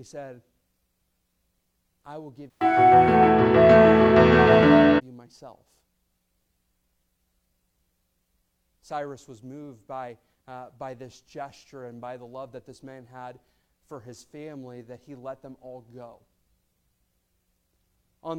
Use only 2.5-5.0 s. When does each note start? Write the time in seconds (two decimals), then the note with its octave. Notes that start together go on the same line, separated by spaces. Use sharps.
2.61 E4 F#5
2.77 B2
2.92 E2
3.08 A3
3.23 E4
3.38 B2
3.54 E2 E5
3.69 A3
3.84 E4
4.00 B2
4.16 E2
4.32 A3 F#5
4.47 E2 E5
4.63 D3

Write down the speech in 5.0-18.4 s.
you myself. Cyrus was moved by, uh, by this gesture and by the love that this man had for his family that he let them all go. On